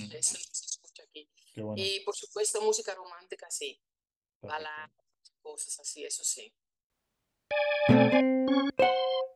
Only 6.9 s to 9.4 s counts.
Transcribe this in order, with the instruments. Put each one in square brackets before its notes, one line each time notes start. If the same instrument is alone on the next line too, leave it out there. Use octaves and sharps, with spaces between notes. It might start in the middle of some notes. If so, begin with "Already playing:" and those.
[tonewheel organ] D5 G#5
[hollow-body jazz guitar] B2 A3 C4
C4
[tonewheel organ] C#4 C#6
[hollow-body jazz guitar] C5 F#5 [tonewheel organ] C6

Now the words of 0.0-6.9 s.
Eso eso no se escucha aquí. Qué bueno. Y por supuesto, música romántica, sí. Baladas, cosas así, eso sí.